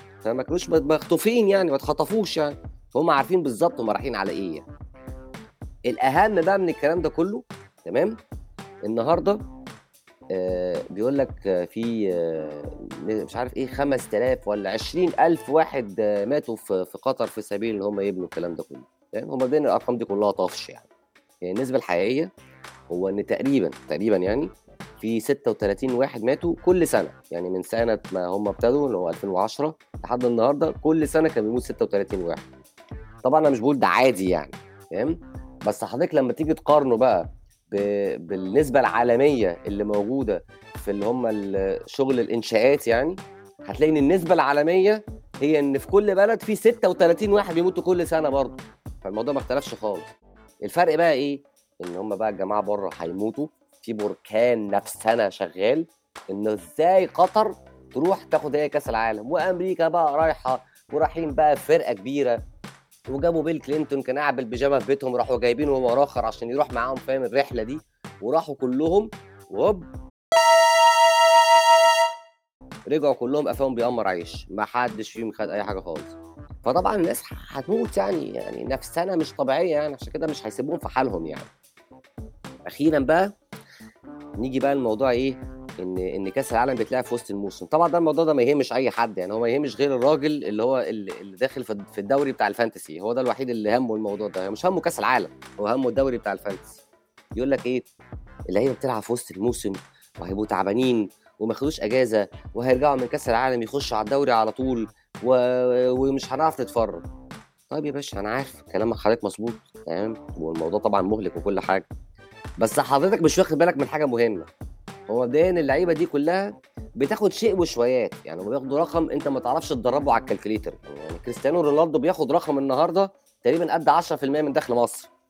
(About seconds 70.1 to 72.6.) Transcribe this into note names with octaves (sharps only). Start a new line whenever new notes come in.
E5 A#5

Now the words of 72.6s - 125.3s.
رجعوا كلهم قفاهم بيأمر عيش. ما حدش فيهم خد أي حاجة خالص. فطبعا الناس هتموت يعني يعني نفسنا مش طبيعية يعني عشان كده مش هيسيبوهم في حالهم يعني. أخيرا بقى نيجي بقى الموضوع إيه؟ إن إن كأس العالم بيتلعب في وسط الموسم. طبعا ده الموضوع ده ما يهمش أي حد يعني هو ما يهمش غير الراجل اللي هو اللي داخل في الدوري بتاع الفانتسي. هو ده الوحيد اللي همه الموضوع ده. مش همه كأس العالم هو همه الدوري بتاع ال fantasy. يقول لك إيه؟ اللعيبة بتلعب في وسط الموسم وهيبقوا تعبانين وما خدوش أجازة وهيرجعوا من كأس العالم يخشوا على الدوري على طول و... ومش هنعرف نتفرج. طيب يا باشا أنا عارف كلامك حضرتك مظبوط تمام؟ والموضوع طبعا مهلك وكل حاجة. بس حضرتك مش واخد بالك من حاجة مهمة. هو مبدئيا اللعيبة دي كلها بتاخد شيء وشويات يعني بياخدوا رقم أنت ما تعرفش تضربه على ال calculator يعني كريستيانو رونالدو بياخد رقم النهارده تقريبا قد 10% من دخل مصر.